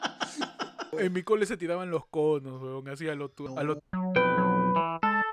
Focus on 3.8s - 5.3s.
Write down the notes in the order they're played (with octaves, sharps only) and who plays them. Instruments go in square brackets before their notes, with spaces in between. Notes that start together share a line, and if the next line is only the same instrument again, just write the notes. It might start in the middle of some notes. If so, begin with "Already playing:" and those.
[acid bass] F#3
[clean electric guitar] B1 F2 G5 [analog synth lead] B4
[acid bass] F#3
[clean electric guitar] E3
[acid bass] G#3 [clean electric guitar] A4 [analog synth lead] A5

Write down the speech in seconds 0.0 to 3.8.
En mi cole se tiraban los conos, weón, así a lo, tu- a lo No.